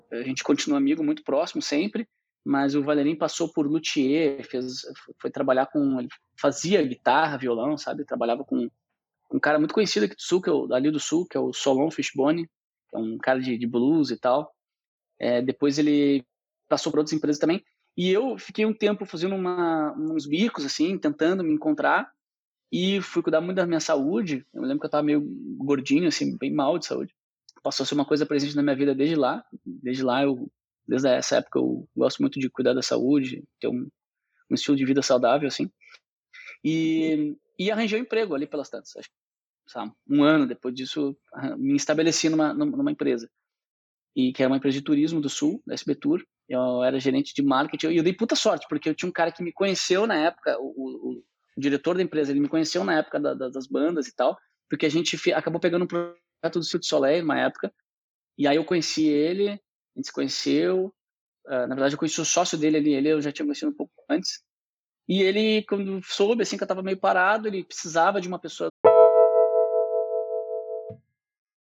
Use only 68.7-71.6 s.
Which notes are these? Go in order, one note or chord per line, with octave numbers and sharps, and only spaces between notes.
A4 B4 E5